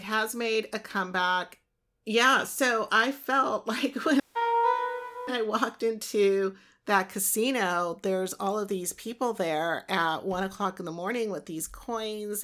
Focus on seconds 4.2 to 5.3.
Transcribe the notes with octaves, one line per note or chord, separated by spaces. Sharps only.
A#4
B4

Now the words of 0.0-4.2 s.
has made a comeback yeah, so I felt like when